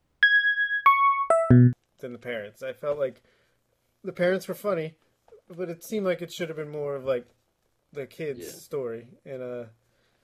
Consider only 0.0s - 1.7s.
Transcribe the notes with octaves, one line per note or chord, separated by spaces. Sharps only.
G#6
C#6
E5
B2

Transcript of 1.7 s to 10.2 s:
than the parents. I felt like the parents were funny, but it seemed like it should have been more of like the kids' Yeah. story. And uh,